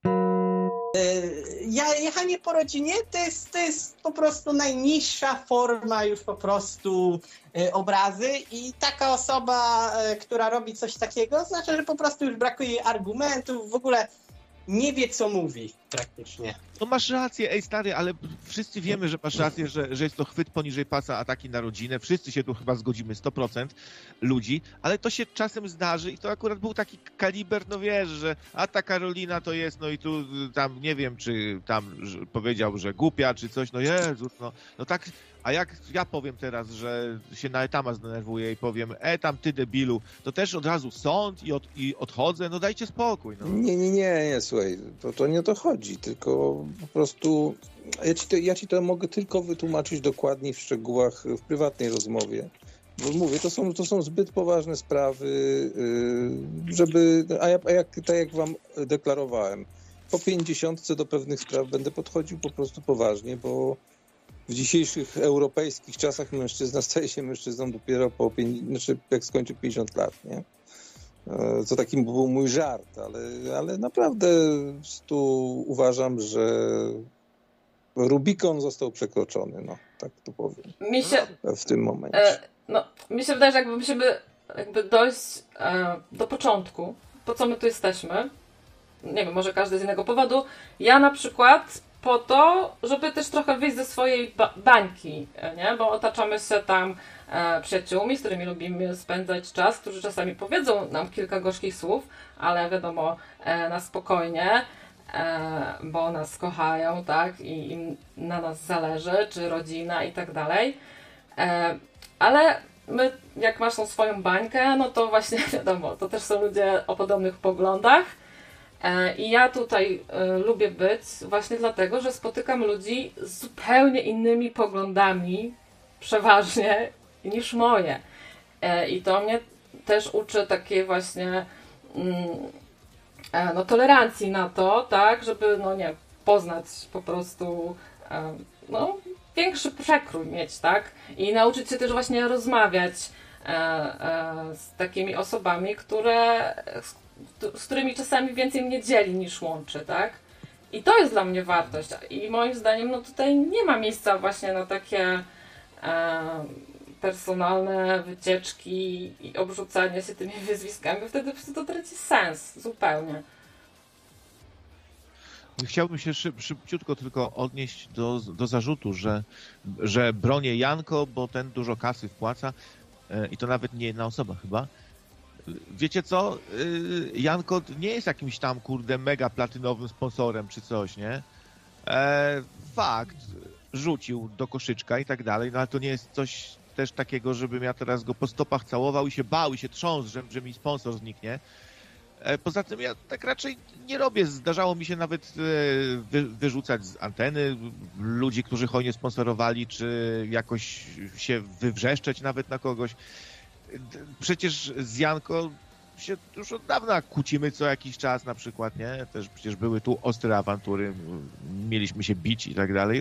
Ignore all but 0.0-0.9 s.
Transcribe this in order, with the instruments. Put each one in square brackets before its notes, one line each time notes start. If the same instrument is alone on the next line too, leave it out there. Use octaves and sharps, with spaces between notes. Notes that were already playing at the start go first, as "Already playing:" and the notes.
[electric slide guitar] F#3 [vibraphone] A#4 F5 B5